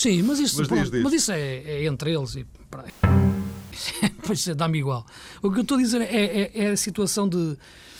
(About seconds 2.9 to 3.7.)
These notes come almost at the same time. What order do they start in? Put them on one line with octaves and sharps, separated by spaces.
F#2 C3 G3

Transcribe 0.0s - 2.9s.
Sim, mas isso, mas, pronto, mas isso é, é, entre eles e